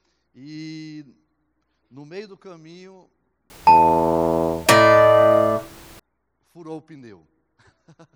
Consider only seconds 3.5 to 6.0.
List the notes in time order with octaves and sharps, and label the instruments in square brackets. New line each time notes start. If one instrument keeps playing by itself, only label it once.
[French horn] E2 [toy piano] A5
[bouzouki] A2 D5 [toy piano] E4 [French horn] D#5